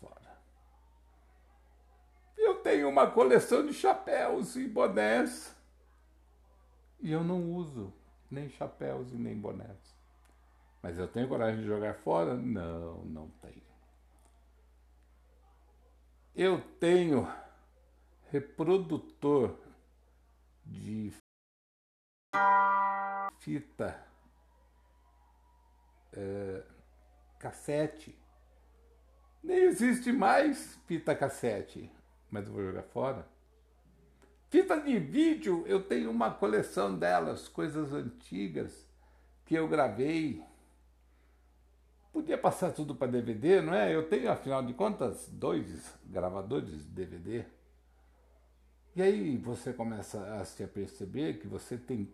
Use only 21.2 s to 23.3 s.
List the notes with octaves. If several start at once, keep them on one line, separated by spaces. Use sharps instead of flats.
G3 G4 A#4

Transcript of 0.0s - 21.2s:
fora. Eu tenho uma coleção de chapéus e bonés e eu não uso nem chapéus e nem bonés. Mas eu tenho coragem de jogar fora? Não, não tenho. Eu tenho reprodutor de